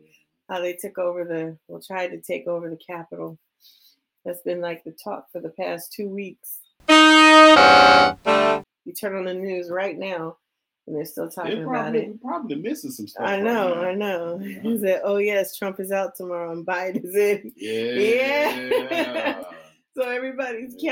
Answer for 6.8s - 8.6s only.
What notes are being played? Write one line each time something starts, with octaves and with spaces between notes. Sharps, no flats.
D#4
E2 G2 C#4 C5 F#5
D3 G3 A3